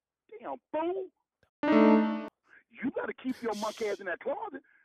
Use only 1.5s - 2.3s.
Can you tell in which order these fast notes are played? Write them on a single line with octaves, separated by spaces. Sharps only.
D4 D#4 A3